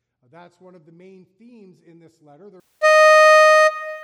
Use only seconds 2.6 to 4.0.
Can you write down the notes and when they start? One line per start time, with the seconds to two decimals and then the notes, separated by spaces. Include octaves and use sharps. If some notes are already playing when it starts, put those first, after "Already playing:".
2.83 D#5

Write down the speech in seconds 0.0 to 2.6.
Uh, that's one of the main themes in this letter. There